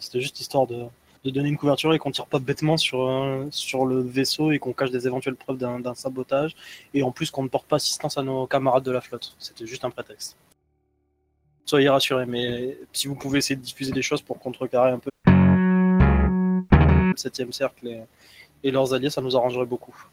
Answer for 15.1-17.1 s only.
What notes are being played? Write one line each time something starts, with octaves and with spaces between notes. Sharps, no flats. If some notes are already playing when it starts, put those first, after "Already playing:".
F#2 C#3 F#3
C#2 C#3
D#2 C#3 F#3
D#3
F#3